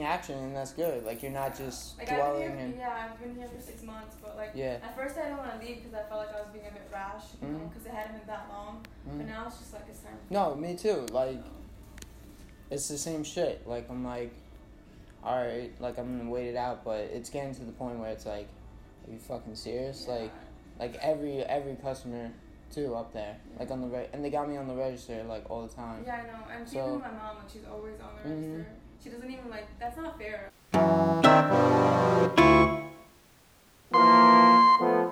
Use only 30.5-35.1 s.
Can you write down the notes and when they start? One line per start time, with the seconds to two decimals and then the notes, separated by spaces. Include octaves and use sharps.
30.74 F#2 E3
31.24 D#3 C4 D4 E5
31.50 G2 B2 F3 G3
32.38 D2 E4 F4 C#6
33.94 E3 F3 A#3 C6
34.80 F3 A3 B3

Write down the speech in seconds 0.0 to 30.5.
action and that's good. Like you're not just like dwelling I've been here, in yeah, I've been here for six months, but like Yeah. at first I didn't want to leave because I felt like I was being a bit rash, you know, Mhm. because it hadn't been that long. But Mhm. now it's just like it's time. No, me too. Like it's the same shit. Like I'm like alright, like I'm gonna wait it out, but it's getting to the point where it's like, are you fucking serious? Yeah. Like like every every customer too up there. Like on the re- and they got me on the register like all the time. Yeah, I know. And So- my mom, like she's always on the Mhm. register. She doesn't even like. That's not fair.